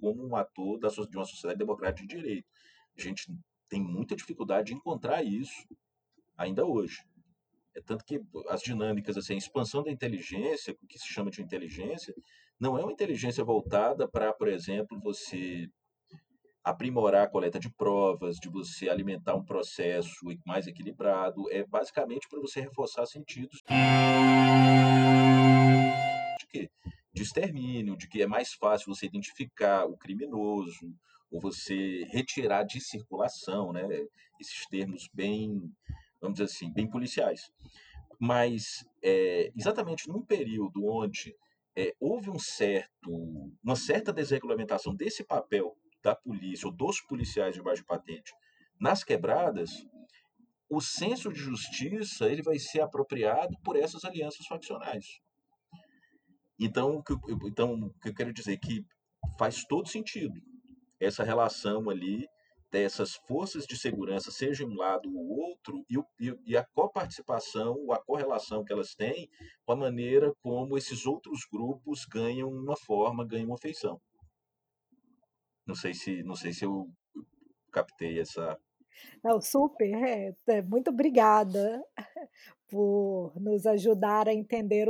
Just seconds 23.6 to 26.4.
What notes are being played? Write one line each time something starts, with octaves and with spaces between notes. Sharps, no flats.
C3 F5 F#5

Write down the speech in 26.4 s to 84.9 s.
de que de extermínio, de que é mais fácil você identificar o criminoso ou você retirar de circulação, né? Esses termos bem, vamos dizer assim, bem policiais. Mas é, exatamente num período onde é, houve um certo, uma certa desregulamentação desse papel da polícia ou dos policiais de baixo patente nas quebradas, o senso de justiça ele vai ser apropriado por essas alianças faccionais. Então, então, o que eu quero dizer é que faz todo sentido essa relação ali dessas forças de segurança, seja um lado ou outro, e, o, e a coparticipação, a correlação que elas têm com a maneira como esses outros grupos ganham uma forma, ganham uma feição. Não sei se, não sei se eu captei essa, não, super, é, é, muito obrigada por nos ajudar a entender